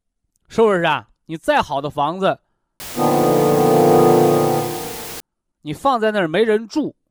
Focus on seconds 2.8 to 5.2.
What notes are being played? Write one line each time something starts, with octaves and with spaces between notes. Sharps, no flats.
A#2 D3 D#3 F3 B3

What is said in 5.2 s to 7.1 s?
你放在那儿没人住，